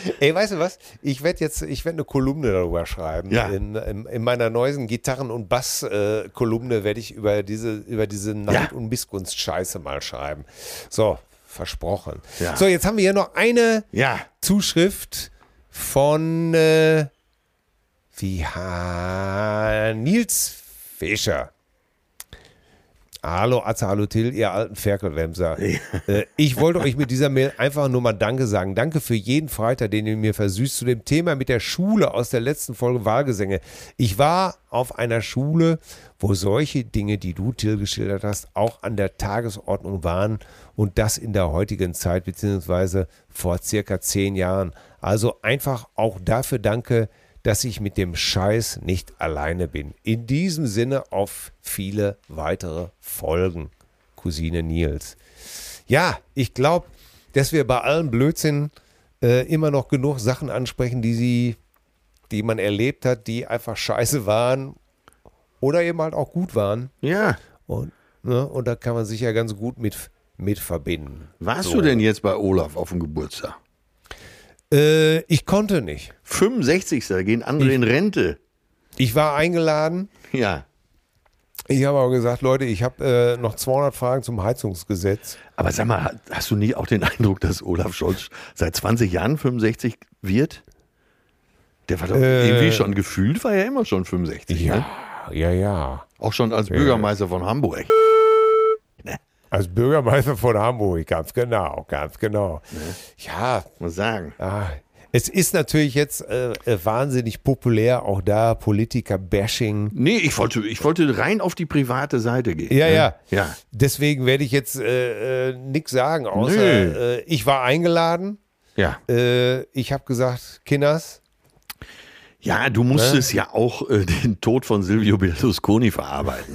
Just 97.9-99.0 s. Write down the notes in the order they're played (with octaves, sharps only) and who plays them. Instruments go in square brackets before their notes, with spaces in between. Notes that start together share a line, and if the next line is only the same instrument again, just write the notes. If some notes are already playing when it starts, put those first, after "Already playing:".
Already playing: [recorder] A4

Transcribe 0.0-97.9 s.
ey, weißt du was? Ich werde jetzt, ich werde eine Kolumne darüber schreiben. Ja. In, in, in meiner neuesten Gitarren- und Bass-Kolumne werde ich über diese, über diese Neid- und Missgunst-Scheiße mal schreiben. So, versprochen. Ja. So, jetzt haben wir hier noch eine Ja. Zuschrift von äh, wie ha, Nils Fischer. Hallo Atze, hallo Till, ihr alten Ferkelwemser. Äh, ich wollte euch mit dieser Mail einfach nur mal Danke sagen. Danke für jeden Freitag, den ihr mir versüßt zu dem Thema mit der Schule aus der letzten Folge Wahlgesänge. Ich war auf einer Schule, wo solche Dinge, die du, Till, geschildert hast, auch an der Tagesordnung waren und das in der heutigen Zeit, beziehungsweise vor circa zehn Jahren. Also einfach auch dafür danke, dass ich mit dem Scheiß nicht alleine bin. In diesem Sinne auf viele weitere Folgen, Cousine Nils. Ja, ich glaube, dass wir bei allem Blödsinn äh, immer noch genug Sachen ansprechen, die sie, die man erlebt hat, die einfach scheiße waren oder eben halt auch gut waren. Ja. Und, ne, und da kann man sich ja ganz gut mit, mit verbinden. Warst So. du denn jetzt bei Olaf auf dem Geburtstag? Äh, ich konnte nicht. 65. Da gehen andere in Rente. Ich war eingeladen. Ja. Ich habe aber gesagt, Leute, ich habe äh, noch 200 Fragen zum Heizungsgesetz. Aber sag mal, hast du nie auch den Eindruck, dass Olaf Scholz seit 20 Jahren 65 wird? Der war doch Äh. irgendwie schon gefühlt, war er immer schon 65. Ne? ja, ja. Auch schon als Bürgermeister von Hamburg.